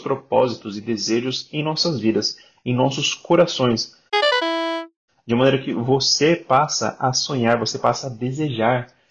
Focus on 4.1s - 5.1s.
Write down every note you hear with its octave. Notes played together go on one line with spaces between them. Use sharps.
G#4
D5
B4
E4